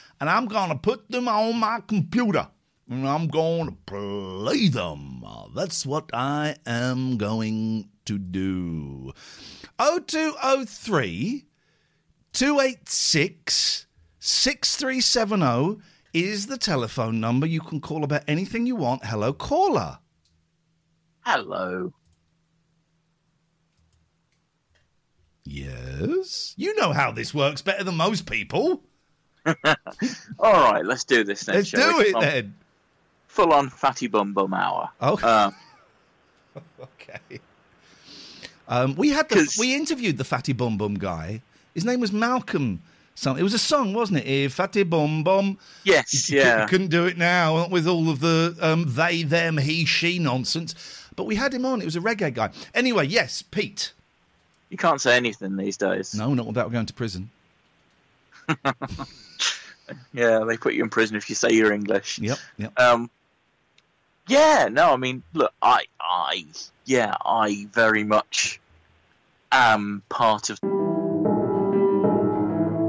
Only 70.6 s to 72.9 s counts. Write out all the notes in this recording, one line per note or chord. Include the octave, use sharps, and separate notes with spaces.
G3
E3
E3
G#2
A#1
G3
G3
G3
G#2
A#1
G#2
G#2
E3
A2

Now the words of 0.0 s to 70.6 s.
and I'm going to put them on my computer and I'm going to play them. That's what I am going to do. 0203 286 6370 is the telephone number. You can call about anything you want. Hello, caller. Hello. Yes. You know how this works better than most people. All right, let's do this then. Let's do it on. then. Full on fatty bum bum hour. Okay. Um, okay. Um, we had the, we interviewed the Fatty Bum Bum guy. His name was Malcolm. Some, it was a song, wasn't it? Eh, Fatty Bum Bum. Yes, yeah. couldn't do it now with all of the um, they, them, he, she nonsense. But we had him on. It was a reggae guy. Anyway, yes, Pete. You can't say anything these days. No, not without going to prison. Yeah, they put you in prison if you say you're English. Yep, yep. Um, yeah, no, I mean, look, I, I, yeah, I very much am part of